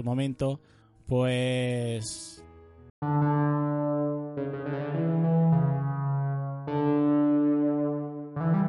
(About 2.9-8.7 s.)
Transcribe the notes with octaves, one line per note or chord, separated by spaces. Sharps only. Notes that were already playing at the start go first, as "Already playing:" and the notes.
D3
D3
C#3
C#3
D3
C#3
D3
E3
E3
C#3
D3
D3
E3
G3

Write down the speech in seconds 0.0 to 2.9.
momento pues